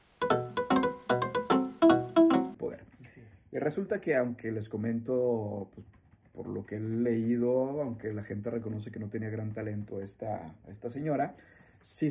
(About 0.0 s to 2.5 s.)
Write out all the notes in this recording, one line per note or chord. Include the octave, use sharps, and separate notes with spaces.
B4
B2 A4
B4
F#3 C4
C5
B4
B2 B4
C5
B4
F#3 C4 A4
E4
B2 F#4
E4
F#3 C4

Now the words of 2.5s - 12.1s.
poder. Sí. Y resulta que aunque les comento, pues, por lo que he leído, aunque la gente reconoce que no tenía gran talento esta, esta señora, sí